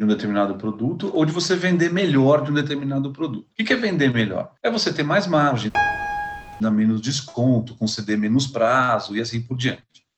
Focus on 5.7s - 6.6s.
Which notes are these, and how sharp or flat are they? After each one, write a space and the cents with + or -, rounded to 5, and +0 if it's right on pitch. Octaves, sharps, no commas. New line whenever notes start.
G#5 -20